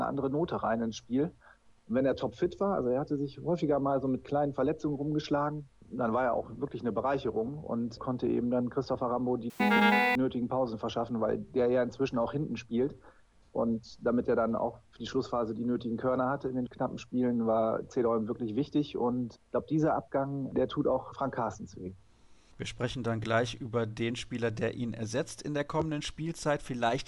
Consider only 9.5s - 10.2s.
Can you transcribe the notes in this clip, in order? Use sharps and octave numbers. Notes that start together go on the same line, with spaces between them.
G#3 B3
A#3
G#3
A#3
B3